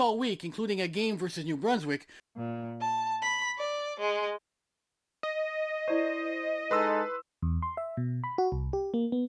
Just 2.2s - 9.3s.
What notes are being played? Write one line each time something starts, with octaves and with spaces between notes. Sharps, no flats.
A#2
A5
B5
D5
G#3
D#5
E4 C5 D5 C#6
G#3 D#4 A4 B4 C6 E6
E2
C6
E5
B2
B5
F#4
C2
G4
A#3
B3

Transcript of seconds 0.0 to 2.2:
all week, including a game versus New Brunswick,